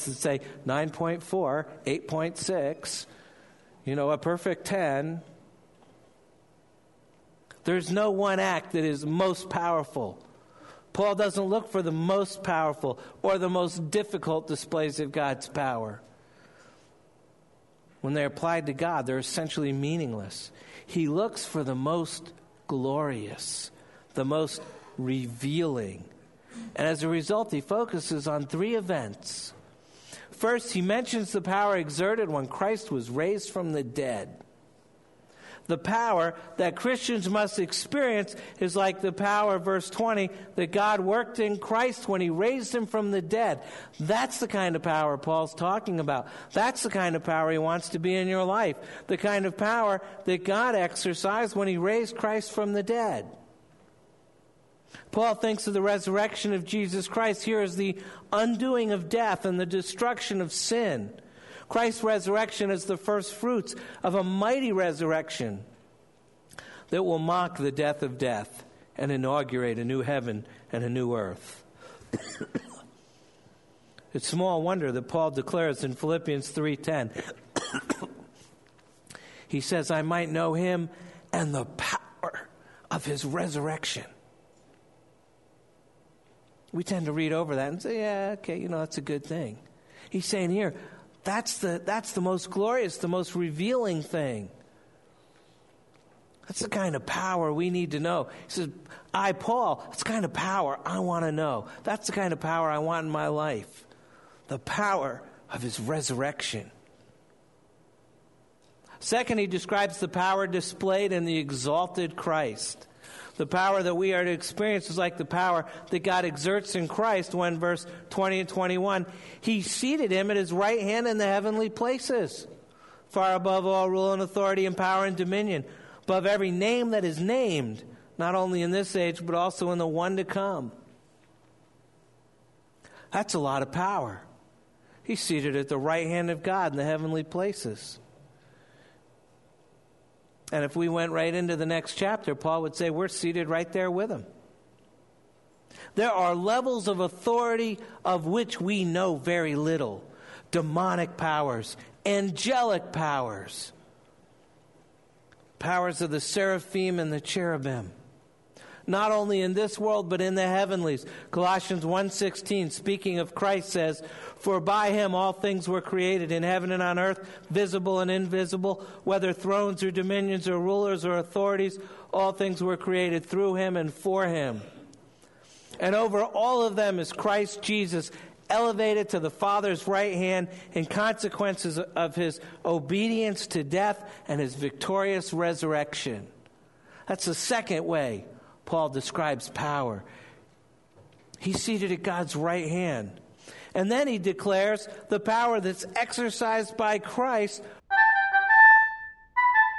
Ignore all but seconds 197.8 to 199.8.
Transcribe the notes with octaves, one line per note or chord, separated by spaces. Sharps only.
G5
A5
G5
G5
A5
B5
A5